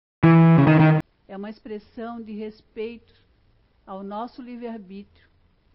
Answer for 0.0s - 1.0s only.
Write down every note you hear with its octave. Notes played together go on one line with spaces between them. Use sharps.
E3
C#3
D#3
D#3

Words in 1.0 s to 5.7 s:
é uma expressão de respeito ao nosso livre-arbítrio